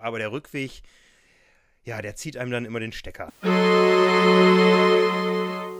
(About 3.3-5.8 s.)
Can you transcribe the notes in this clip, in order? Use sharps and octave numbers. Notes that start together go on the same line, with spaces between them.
F#3 A4 D#5 C6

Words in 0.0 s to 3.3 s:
Aber der Rückweg, ja, der zieht einem dann immer den Stecker.